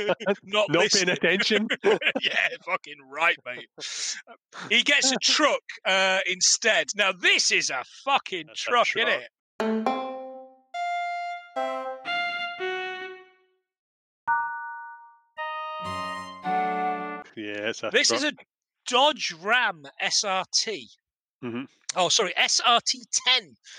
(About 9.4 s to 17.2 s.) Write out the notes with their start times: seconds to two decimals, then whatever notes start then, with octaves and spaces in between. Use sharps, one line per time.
9.60 A3
9.86 C4
10.74 F5
11.56 C4 E5
12.06 F5
12.59 F#4
14.28 A#5 D6 F#6
15.37 D#5 A#5
15.81 F#2 C6
16.43 F#3 A3 D4 F#5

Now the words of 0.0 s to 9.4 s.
Not Not paying attention. yeah, fucking right, mate. He gets a truck uh, instead. Now this is a fucking truck, truck. isn't it?